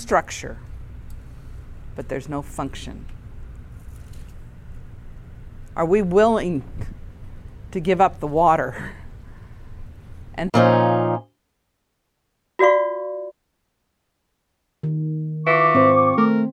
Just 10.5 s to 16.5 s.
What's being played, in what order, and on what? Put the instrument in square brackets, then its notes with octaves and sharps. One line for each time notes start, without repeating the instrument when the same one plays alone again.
[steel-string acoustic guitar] A#2 F3 C#4 D#4
[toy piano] F4 F#4 D5 F5 C#6
[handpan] D#3
[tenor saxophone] E3 [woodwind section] F4 C#6 D6
[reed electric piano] G#2 C5 [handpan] C4
[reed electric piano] A3 [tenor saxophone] A#4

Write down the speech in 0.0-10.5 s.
structure, but there's no function. Are we willing to give up the water? And